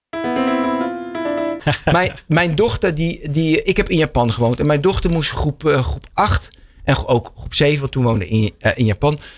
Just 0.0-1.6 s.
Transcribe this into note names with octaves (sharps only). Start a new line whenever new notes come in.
E4
B3
C4
E4
E4
F4
E4
D4
E4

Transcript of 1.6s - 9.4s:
mijn, mijn dochter, die, die, ik heb in Japan gewoond. En mijn dochter moest groep, eh, groep 8 en ook groep 7, want toen woonde in, eh, in Japan.